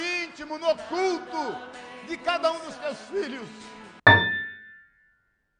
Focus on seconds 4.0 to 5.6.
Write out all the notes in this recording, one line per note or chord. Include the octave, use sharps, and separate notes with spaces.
A6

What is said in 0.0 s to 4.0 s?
íntimo, no oculto de cada um dos teus filhos.